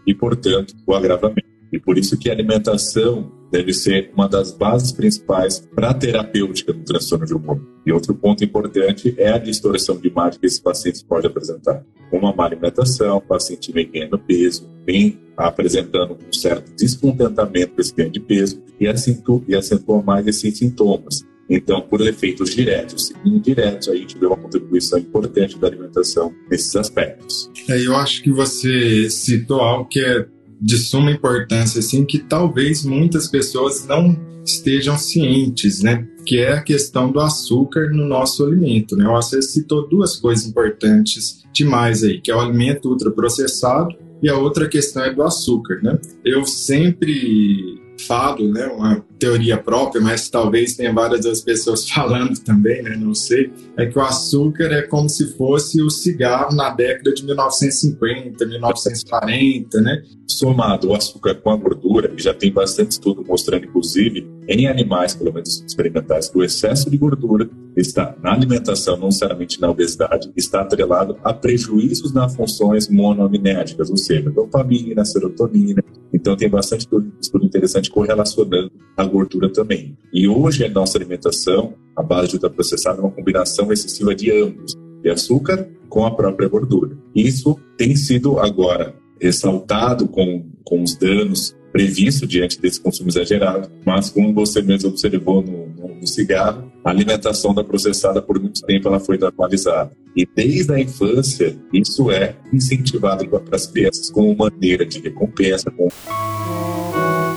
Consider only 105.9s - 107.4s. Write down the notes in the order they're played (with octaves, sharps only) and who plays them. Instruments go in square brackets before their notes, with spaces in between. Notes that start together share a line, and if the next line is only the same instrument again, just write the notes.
[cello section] G#2 E4 [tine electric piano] E5 C#6
[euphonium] F3
[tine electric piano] D#3 G3 C#4 [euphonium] E3 [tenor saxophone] F#4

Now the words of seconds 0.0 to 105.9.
E, portanto, o agravamento. E por isso que a alimentação deve ser uma das bases principais para a terapêutica do transtorno de humor. E outro ponto importante é a distorção de imagem que esses pacientes podem apresentar. Uma má alimentação, o paciente vem ganhando peso, vem apresentando um certo descontentamento com esse ganho de peso e acentua, e acentua mais esses sintomas. Então, por efeitos diretos e indiretos, a gente vê uma contribuição importante da alimentação nesses aspectos. É, eu acho que você citou algo que é de suma importância, assim, que talvez muitas pessoas não estejam cientes, né? Que é a questão do açúcar no nosso alimento, né? Você citou duas coisas importantes demais aí, que é o alimento ultraprocessado e a outra questão é do açúcar, né? Eu sempre falo, né, uma teoria própria, mas talvez tenha várias das pessoas falando também, né, não sei, é que o açúcar é como se fosse o cigarro na década de 1950, 1940, né? Somado o açúcar com a gordura, e já tem bastante estudo mostrando, inclusive, em animais, pelo menos experimentais, que o excesso de gordura está na alimentação, não necessariamente na obesidade, está atrelado a prejuízos nas funções monoaminéticas, ou seja, dopamina, serotonina. Então tem bastante estudo interessante correlacionando a gordura também. E hoje a nossa alimentação, a base de ultraprocessado, é uma combinação excessiva de ambos, de açúcar com a própria gordura. Isso tem sido agora ressaltado com, com os danos previsto diante desse consumo exagerado, mas como você mesmo observou no, no, no, cigarro, a alimentação da processada por muito tempo ela foi normalizada. E desde a infância, isso é incentivado para as crianças como maneira de recompensa, como